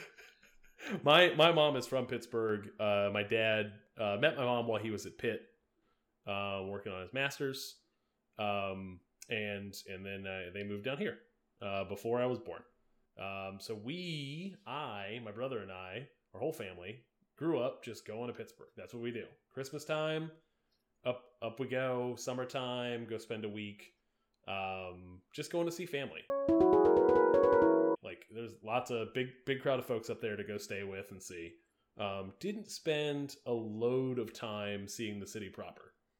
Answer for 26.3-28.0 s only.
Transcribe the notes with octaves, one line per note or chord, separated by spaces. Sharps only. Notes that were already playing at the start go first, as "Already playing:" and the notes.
Already playing: C#5
E4
F#4
G#4
A#4
B4
B4
A#4
C#5
B4
A#4
E4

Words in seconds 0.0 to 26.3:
my my mom is from Pittsburgh. Uh, my dad uh, met my mom while he was at Pitt, uh, working on his master's, um, and and then uh, they moved down here uh, before I was born. Um, so we, I, my brother and I, our whole family, grew up just going to Pittsburgh. That's what we do. Christmas time, up up we go. Summertime, go spend a week um, just going to see family.